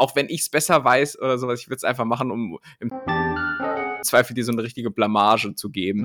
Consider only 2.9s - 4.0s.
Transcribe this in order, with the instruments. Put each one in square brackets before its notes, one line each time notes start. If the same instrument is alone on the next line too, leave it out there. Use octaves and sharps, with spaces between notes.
[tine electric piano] C4
E2 D4 G4 A5 A6
F6 F#6
C4 C#4 A4 D#5
G#4 F#5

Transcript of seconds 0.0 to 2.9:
Auch wenn ich es besser weiß oder sowas, ich würde es einfach machen, um im